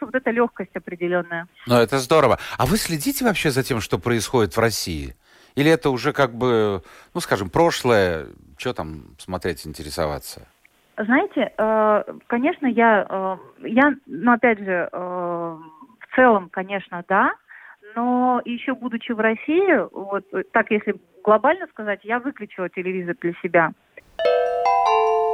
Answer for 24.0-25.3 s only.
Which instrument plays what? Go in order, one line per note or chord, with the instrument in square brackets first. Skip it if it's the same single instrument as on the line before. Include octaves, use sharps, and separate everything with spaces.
[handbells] E5
[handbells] B4 D5 [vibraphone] F5
[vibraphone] F5
[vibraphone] F5 [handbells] G5 B5
[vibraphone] A4 [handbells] A5 C6
[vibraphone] F5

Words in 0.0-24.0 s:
вот эта легкость определенная. Ну, это здорово. А вы следите вообще за тем, что происходит в России? Или это уже как бы, ну, скажем, прошлое, что там смотреть, интересоваться? Знаете, э, конечно, я, э, я, ну, опять же, э, в целом, конечно, да, но еще будучи в России, вот так если глобально сказать, я выключила телевизор для себя,